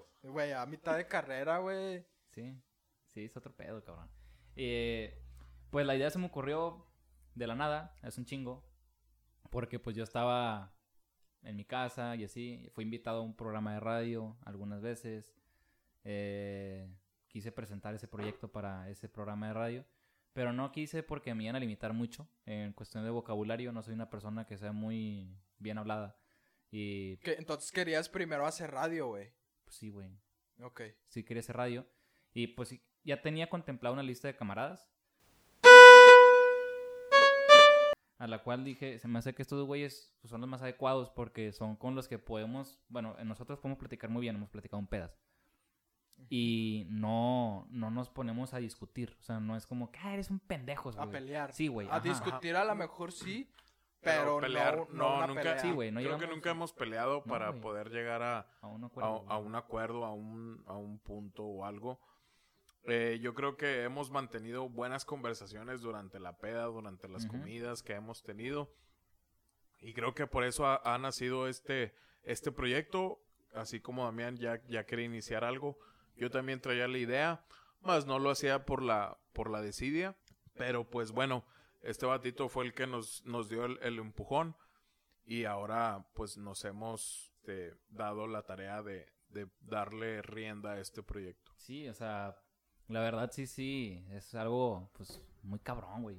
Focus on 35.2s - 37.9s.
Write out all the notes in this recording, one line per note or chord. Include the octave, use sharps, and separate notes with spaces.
B4
C#5
D5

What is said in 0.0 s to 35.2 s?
güey, a mitad de carrera, güey. Sí, sí, es otro pedo, cabrón. Eh, pues la idea se me ocurrió de la nada, es un chingo, porque pues yo estaba en mi casa y así, fui invitado a un programa de radio algunas veces, eh, quise presentar ese proyecto para ese programa de radio, pero no quise porque me iban a limitar mucho. En cuestión de vocabulario, no soy una persona que sea muy bien hablada. Y Que, entonces querías primero hacer radio, güey. pues sí, güey, Ok. sí quería hacer radio. Y pues ya tenía contemplado una lista de camaradas